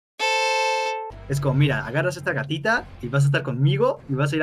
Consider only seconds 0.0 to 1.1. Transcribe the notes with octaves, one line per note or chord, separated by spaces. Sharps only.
A4 C5